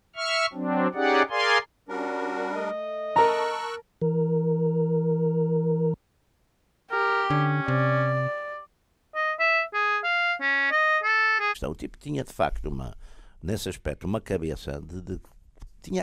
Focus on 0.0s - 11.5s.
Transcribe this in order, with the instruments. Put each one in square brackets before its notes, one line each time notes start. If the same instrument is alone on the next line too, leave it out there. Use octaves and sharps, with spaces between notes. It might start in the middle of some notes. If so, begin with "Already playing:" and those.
[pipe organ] E5 C#6 F6
F#3 C4 D4
C#4 D#4 G4 G#4 D5 F#5
G#4 A#4 D5 F5 G#5 C6
[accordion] G3 D4 A#4 [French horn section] C#4 F#4
[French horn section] A3 D#5
[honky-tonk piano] A#4 A5 [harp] A#5 [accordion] C#6 E6 F#6
[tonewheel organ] E3 A#4
[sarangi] G4 [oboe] A#4
[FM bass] D3 [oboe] C#4
[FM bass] C3 [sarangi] D5
[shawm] D#5
E5
G#4
F5
C#4
D#5
A4
G#4